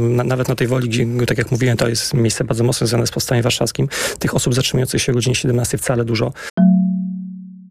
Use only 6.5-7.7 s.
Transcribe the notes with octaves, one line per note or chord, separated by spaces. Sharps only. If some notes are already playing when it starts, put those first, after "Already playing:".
F#3 A3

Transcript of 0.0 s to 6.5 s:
nawet na tej woli, gdzie, tak jak mówiłem, to jest miejsce bardzo mocno związane z powstaniem warszawskim, tych osób zatrzymujących się o godzinie 17 wcale dużo